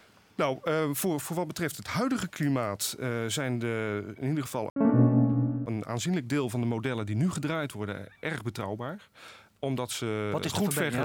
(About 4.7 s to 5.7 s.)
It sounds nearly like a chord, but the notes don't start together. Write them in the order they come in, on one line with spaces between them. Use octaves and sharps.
C#4 A3 A#3 D4 B2